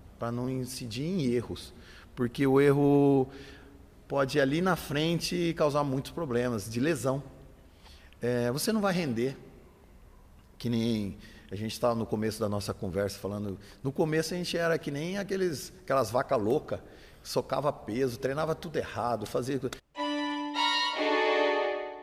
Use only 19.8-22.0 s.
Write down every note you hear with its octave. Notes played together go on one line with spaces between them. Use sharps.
D4 B5
A#5 B5 C#6 F6 A#6
D4 D#4 F#4 G#4 A4 D5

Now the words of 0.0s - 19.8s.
para não incidir em erros, porque o erro pode ali na frente causar muitos problemas de lesão. É, você não vai render, que nem a gente estava no começo da nossa conversa falando. No começo a gente era que nem aqueles, aquelas vacas loucas, socava peso, treinava tudo errado, fazia.